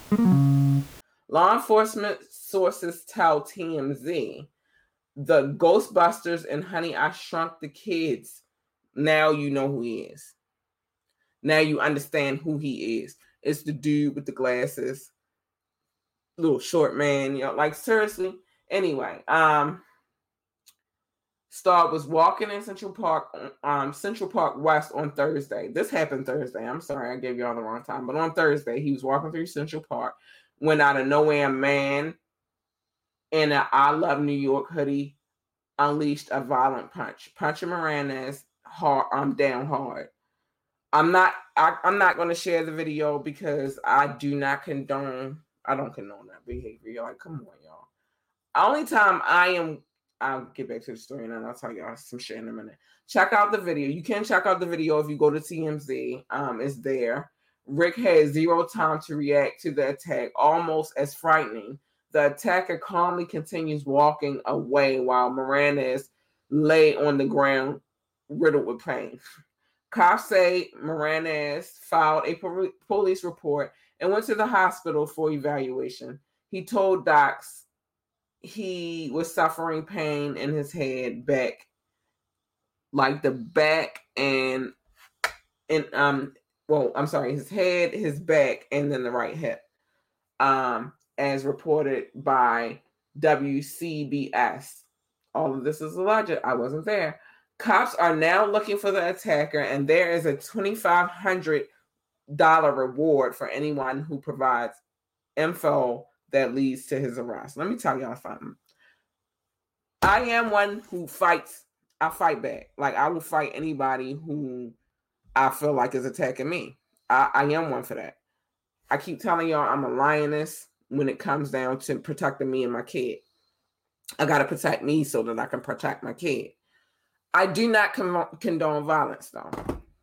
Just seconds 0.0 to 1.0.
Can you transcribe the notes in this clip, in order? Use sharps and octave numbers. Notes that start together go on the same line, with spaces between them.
G#3
A#3
F#3
C#3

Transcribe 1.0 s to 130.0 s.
Law enforcement sources tell TMZ the Ghostbusters and Honey, I Shrunk the Kids. Now you know who he is. Now you understand who he is. It's the dude with the glasses, little short man. You know, like seriously. Anyway, um, Star was walking in Central Park, um, Central Park West on Thursday. This happened Thursday. I'm sorry, I gave y'all the wrong time, but on Thursday he was walking through Central Park went out of nowhere, a man in an I Love New York hoodie unleashed a violent punch, punching Moranis hard. I'm down hard. I'm not. I, am not to share the video because I do not condone. I don't condone that behavior. Y'all, like, come on, y'all. Only time I am. I'll get back to the story and I'll tell y'all some shit in a minute. Check out the video. You can check out the video if you go to TMZ. Um, it's there. Rick has zero time to react to the attack, almost as frightening. The attacker calmly continues walking away while Moranis lay on the ground, riddled with pain. Cops say Moranis filed a police report and went to the hospital for evaluation. He told docs he was suffering pain in his head, back, like the back and and um well, I'm sorry, his head, his back, and then the right hip, um, as reported by WCBS. All of this is alleged. I wasn't there. Cops are now looking for the attacker, and there is a $2,500 reward for anyone who provides info that leads to his arrest. Let me tell y'all something. I am one who fights. I fight back. Like I will fight anybody who I feel like is attacking me. I, I am one for that. I keep telling y'all I'm a lioness when it comes down to protecting me and my kid. I got to protect me so that I can protect my kid. I do not con- condone violence though.